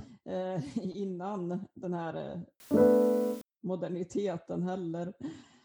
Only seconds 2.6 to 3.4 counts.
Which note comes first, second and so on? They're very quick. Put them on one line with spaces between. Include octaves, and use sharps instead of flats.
D4 A3 B4 B3